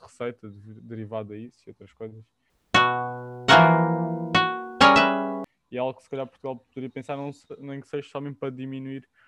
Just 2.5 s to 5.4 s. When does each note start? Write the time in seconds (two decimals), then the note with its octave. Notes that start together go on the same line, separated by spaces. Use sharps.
2.74 B2 F#4
3.48 E3 F3 A#3 F#4 A#4 F#5
4.35 F#4
4.81 G3 C#4 G#4 A#4 C#5
4.96 B4 E5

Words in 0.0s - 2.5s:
receita de- derivado a isso e outras coisas.